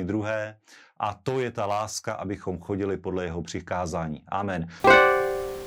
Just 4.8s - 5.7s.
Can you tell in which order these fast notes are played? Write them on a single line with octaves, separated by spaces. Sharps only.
G4 C5 F#5 D5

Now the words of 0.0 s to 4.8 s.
druhé a to je ta láska, abychom chodili podle jeho přikázání. Amen.